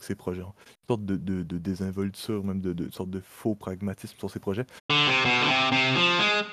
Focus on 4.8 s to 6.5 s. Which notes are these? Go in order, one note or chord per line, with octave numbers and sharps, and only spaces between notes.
D3
C3
B2
D3
C3
C3
F3
G#3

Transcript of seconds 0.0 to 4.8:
ses projets, hein. une sorte de, de, désinvolture, même de, une sorte de faux pragmatisme sur ses projets.